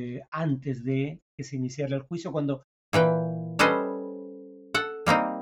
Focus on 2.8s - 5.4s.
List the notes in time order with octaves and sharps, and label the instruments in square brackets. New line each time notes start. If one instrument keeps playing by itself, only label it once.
[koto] A#2 E3 B4 G5
G3 C#4 A4 B4 C5 D#5
A4 F#5
G3 A#3 C4 D#4